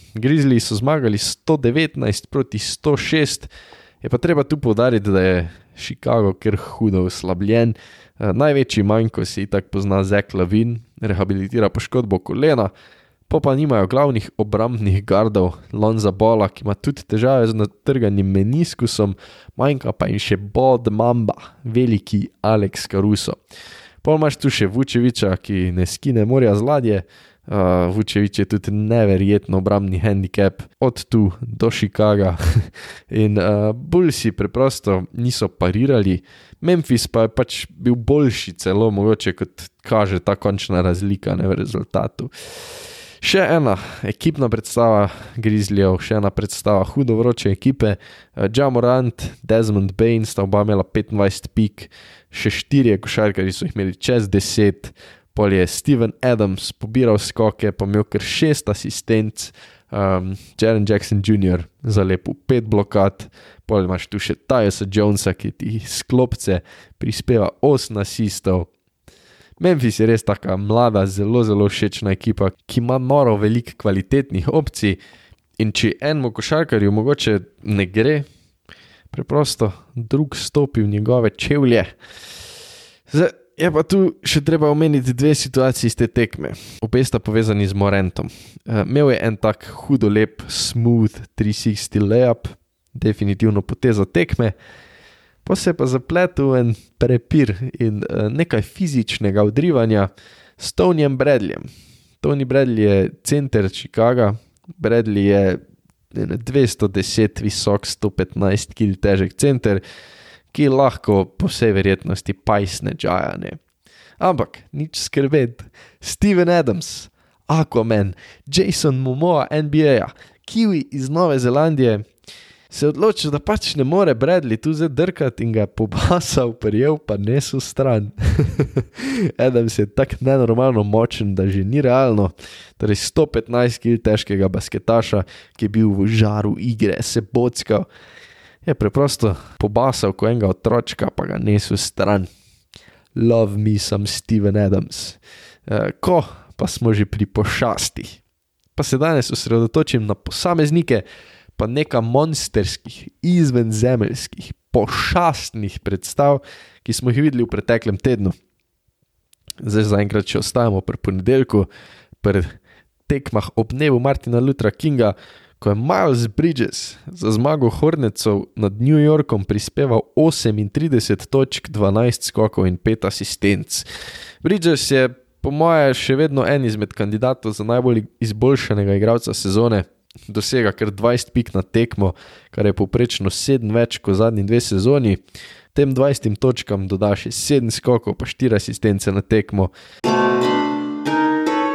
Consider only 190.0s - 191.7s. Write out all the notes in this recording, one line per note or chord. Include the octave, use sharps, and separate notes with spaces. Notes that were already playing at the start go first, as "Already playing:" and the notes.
B2 A3 C5 D6
D4 B5 C6
D#4 A#4 G#5
A4 B4 C#5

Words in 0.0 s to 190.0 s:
Grizzly so zmagali 119 proti 106, je pa treba tu povdariti, da je Chicago kar hudo oslabljen. Eh, največji manjko si tako pozna Zek Lavin, rehabilitira poškodbo kolena, pa pa nimajo glavnih obrambnih gardov, Lonza Bola, ki ima tudi težave z natrganim meniskusom, manjka pa jim še Bod Mamba, veliki Alex Caruso. Pa imaš tu še Vučeviča, ki ne skine morja z ladje, Uh, Vučevič je tudi neverjetno obrambni handicap, od tu do Chicaga. In uh, Bullsi preprosto niso parirali, Memphis pa je pač bil boljši, celo mogoče kot kaže ta končna razlika ne, v rezultatu. Še ena ekipna predstava Grizzlyjev, še ena predstava hudo vroče ekipe. Jamorant, Desmond Bain sta oba imela 25 pik, še štirje košarkari so jih imeli čez 10, pol je Steven Adams pobiral skoke, pa imel kar šest asistent, um, Jaren Jackson Jr. za lepo pet blokad, pol imaš tu še Tyusa Jonesa, ki ti sklopce prispeva osem asistov. Memphis je res taka mlada, zelo, zelo všečna ekipa, ki ima noro veliko kvalitetnih opcij. In če enemu košarkarju mogoče ne gre, preprosto drug stopi v njegove čevlje. Zdaj, Je pa tu še treba omeniti dve situaciji iz te tekme. Obe sta povezani z Morentom. Uh, imel je en tak hudo lep, smooth 360 layup, definitivno poteza tekme, pa se je pa zapletel en prepir in uh, nekaj fizičnega odrivanja s Tonyjem Bradleyjem. Tony Bradley je center Chicaga, Bradley je 210 visok, 115 kg težek center ki lahko po vsej verjetnosti pajsne džajane. Ampak nič skrbeti, Steven Adams, Aquaman, Jason Momoa, NBA, Kiwi iz Nove Zelandije. Se je odločil, da pač ne more Bradley tu zadrkati in ga pobasal, prijel pa nesel stran. Adams je tako nenormalno močen, da že ni realno. Torej 115 kg težkega basketaša, ki je bil v žaru igre, se bockal je preprosto pobasal kot enega otroka, pa ga nesel stran. Love me some Steven Adams. E, ko pa smo že pri pošasti, pa se danes osredotočim na posameznike, pa nekaj monsterskih, izvenzemeljskih, pošastnih predstav, ki smo jih videli v preteklem tednu. Zdaj zaenkrat, če ostajamo pri ponedeljku, pri tekmah ob dnevu Martina Lutra Kinga, ko je Miles Bridges za zmago Hornecov nad New Yorkom prispeval 38 točk, 12 skokov in 5 asistenc. Bridges je, po mojem, še vedno en izmed kandidatov za najbolj izboljšanega igralca sezone. Dosega kar 20 pik na tekmo, kar je poprečno 7 več kot zadnji dve sezoni. Tem 20 točkam dodaš 7 skokov, pa 4 asistence na tekmo.